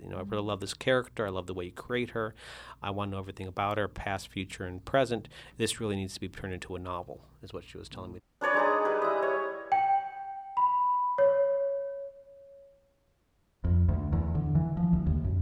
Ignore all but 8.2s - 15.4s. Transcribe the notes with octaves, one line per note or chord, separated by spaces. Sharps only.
D4 B4 C#5 D5
G#3 D#4 G#4
G3 B4
E4 D#5
C#5
G5
B5
C#5
F2
D2
E2
D3
E3
F3
D2
D#2
F#2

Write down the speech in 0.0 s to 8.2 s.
You know, I really love this character. I love the way you create her. I want to know everything about her, past, future, and present. This really needs to be turned into a novel, is what she was telling me